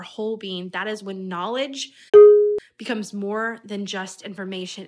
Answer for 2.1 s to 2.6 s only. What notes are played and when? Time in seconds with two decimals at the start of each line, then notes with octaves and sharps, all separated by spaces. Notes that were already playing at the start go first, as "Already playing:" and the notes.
2.14 G#4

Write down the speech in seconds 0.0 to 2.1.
whole being, that is when knowledge